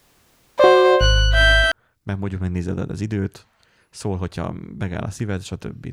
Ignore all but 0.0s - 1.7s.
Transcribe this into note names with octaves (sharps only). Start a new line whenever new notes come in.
F#4 C5 D5
G#1 F#6
E5 G6